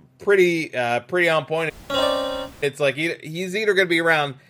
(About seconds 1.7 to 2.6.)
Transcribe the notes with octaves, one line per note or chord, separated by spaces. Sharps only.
C4 C#4 D#4 D5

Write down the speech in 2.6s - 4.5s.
It's like he, he's either going to be around